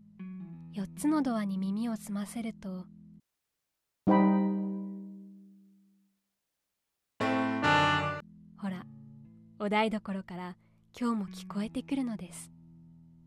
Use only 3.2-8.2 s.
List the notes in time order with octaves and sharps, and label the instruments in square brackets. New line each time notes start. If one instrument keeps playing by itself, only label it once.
[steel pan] G3 D#4 C5 G5 B5
[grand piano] A2 A3 C4
[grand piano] F#2 D3 D#3 [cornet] D4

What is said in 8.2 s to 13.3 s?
ほらお台所から今日も聞こえてくるのです